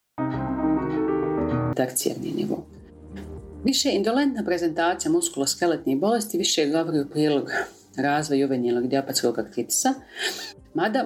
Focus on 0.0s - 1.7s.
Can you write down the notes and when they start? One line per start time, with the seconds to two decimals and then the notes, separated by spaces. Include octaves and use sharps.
0.18 C3 D#4
0.34 C2 C4
0.47 C3
0.58 D#4
0.63 D#3
0.77 D#3 F#4
0.93 D#3 A4
1.07 D#3 G4
1.23 D#3
1.37 E2
1.51 B2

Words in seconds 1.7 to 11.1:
tercijarni nivo. Više indolentna prezentacija muskuloskeletnih bolesti više govori u prilog razvoj juvenilnog dijapatskog artritisa, mada